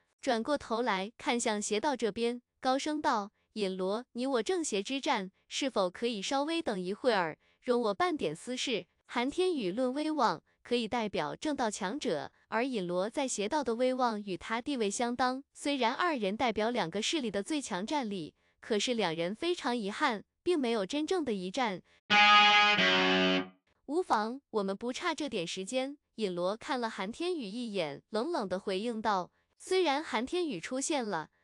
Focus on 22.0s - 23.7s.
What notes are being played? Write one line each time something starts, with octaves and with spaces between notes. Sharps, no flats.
G#3 G#4
F#2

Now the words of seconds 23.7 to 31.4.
无妨，我们不差这点时间。尹罗看了韩天宇一眼，冷冷的回应道：“虽然韩天宇出现了，